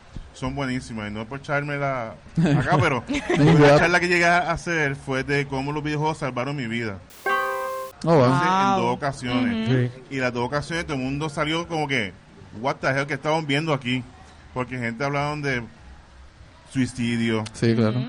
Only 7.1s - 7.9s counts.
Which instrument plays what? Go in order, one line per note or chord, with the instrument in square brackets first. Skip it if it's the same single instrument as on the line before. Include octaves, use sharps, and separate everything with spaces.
[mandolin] B3 G5 [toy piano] G4 C#6 [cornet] C5